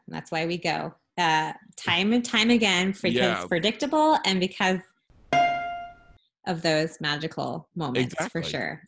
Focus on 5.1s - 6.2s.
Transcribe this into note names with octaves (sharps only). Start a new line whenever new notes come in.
F5